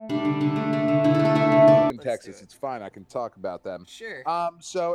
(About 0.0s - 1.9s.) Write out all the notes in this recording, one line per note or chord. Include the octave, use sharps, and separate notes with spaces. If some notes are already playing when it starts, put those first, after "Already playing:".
Already playing: A3
G3 D4
D3
D3
A3
A3
D3
D3 E4
A3 A4
A4
A3 E5
D3
D3 D5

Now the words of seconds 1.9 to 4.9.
in Texas. it. It's fine. I can talk about them. Sure. Um. So